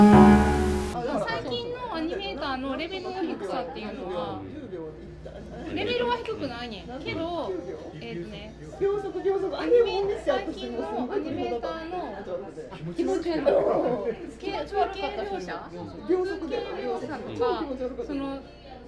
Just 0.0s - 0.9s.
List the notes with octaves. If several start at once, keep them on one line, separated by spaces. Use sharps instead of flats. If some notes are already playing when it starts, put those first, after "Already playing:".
Already playing: G#3 G#5
D2